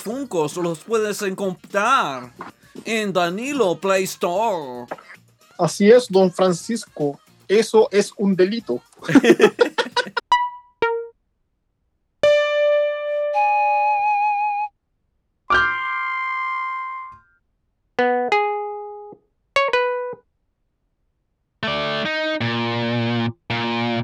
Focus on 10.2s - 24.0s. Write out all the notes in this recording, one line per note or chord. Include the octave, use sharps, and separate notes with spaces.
B5
A#4
D5
G#5
C6 D6 F6 G6
B3
G#4
C#5
B4
A3 D5
D#4
A#2
A#2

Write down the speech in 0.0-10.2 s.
Funkos los puedes encontrar en Danilo Play Store. Así es, don Francisco. Eso es un delito.